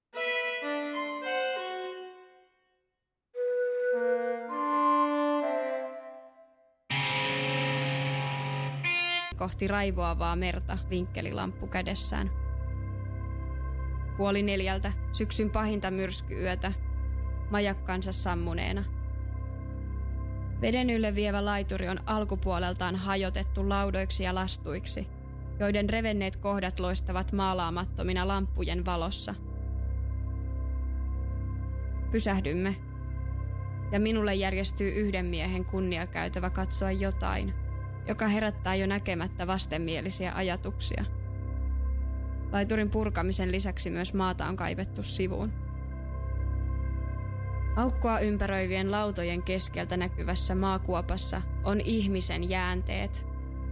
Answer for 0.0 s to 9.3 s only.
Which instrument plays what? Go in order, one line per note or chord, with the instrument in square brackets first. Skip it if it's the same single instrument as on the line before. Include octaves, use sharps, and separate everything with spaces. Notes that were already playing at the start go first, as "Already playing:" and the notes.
[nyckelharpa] B4 E5
D4
C6
C5 F#5
F#4
[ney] B4
[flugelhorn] A#3
[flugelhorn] D4 [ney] C6
[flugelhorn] C4 [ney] E5
[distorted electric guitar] C#3 C4
F4